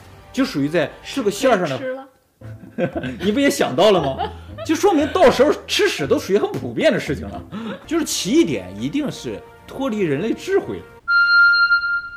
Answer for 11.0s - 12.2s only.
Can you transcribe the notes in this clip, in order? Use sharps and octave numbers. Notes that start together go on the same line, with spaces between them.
F6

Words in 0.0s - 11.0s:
就属于在这个线上的。你不也想到了吗？就说明到时候吃屎都属于很普遍的事情了。就是奇异点一定是脱离人类智慧的，